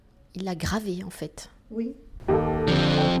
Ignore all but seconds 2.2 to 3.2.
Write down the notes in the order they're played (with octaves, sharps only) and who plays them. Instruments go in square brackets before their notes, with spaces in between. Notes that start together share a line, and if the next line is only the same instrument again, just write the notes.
[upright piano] D#2 [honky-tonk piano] G4 A4
[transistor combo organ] D3 [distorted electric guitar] F3 C4
[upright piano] C5 G5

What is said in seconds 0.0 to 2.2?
il l'a gravé en fait. Oui.